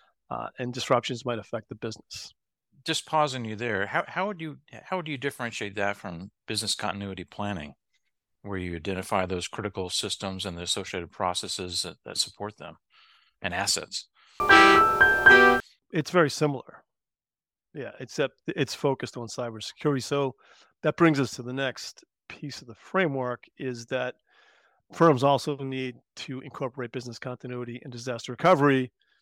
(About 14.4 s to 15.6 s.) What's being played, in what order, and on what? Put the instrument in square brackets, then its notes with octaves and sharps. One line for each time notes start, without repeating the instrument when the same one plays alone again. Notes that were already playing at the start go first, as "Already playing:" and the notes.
Already playing: [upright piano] D6
[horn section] G3 E4 G4 [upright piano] G6
[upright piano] E6
G6
[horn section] B2 B3 G4 [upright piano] G6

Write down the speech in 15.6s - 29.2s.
It's very similar. Yeah, except it's focused on cybersecurity. So that brings us to the next piece of the framework is that firms also need to incorporate business continuity and disaster recovery